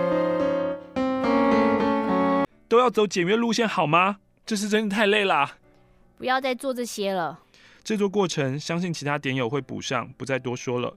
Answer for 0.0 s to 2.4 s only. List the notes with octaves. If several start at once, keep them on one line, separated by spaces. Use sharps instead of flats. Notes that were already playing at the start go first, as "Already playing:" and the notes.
Already playing: F3 C#4 C5
D#4
C#4
C4
A#3 C#4
A3
A3 C#4
F#3 C#4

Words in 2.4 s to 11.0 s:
都要走简约路线好吗？这是真的太累啦！不要再做这些了。制作过程，相信其他点友会补上，不再多说了。